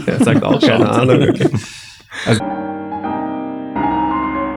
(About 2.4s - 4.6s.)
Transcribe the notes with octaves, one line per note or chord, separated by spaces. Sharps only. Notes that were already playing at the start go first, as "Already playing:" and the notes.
Already playing: G2 D#3 A#3 C#4 G5
G5
G#5
C3 G3 A#3 D#4 G5
C2 C3 D#3 A#5
G#5
A#5
C6
C6
C#5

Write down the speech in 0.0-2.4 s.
er sagt auch keine Ahnung. Okay. Also